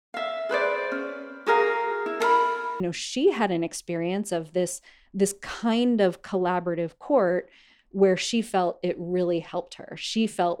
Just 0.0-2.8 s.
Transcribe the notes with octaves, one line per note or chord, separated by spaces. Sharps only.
E5 F5
G#4 B4 C5 D5
C#4
F#4 G#4 A#4 F5
E4
A4 A#4 B5